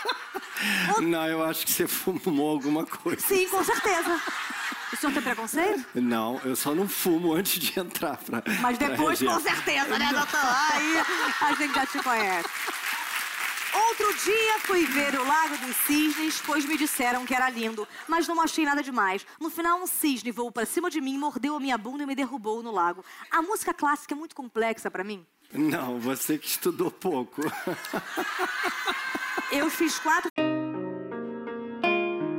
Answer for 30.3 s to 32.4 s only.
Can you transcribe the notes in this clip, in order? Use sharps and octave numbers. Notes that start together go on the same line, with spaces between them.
C3 D#4
F#3
A#3
A#3
G#3 F4
D#3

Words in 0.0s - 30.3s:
Não, eu acho que você fumou alguma coisa. Sim, com certeza. O senhor tem preconceito? Não, eu só não fumo antes de entrar pra. Mas pra depois, reger. com certeza, né, doutor? Aí a gente já te conhece. Outro dia fui ver o Lago dos Cisnes, pois me disseram que era lindo, mas não achei nada demais. No final, um cisne voou para cima de mim, mordeu a minha bunda e me derrubou no lago. A música clássica é muito complexa para mim. Não, você que estudou pouco. Eu fiz quatro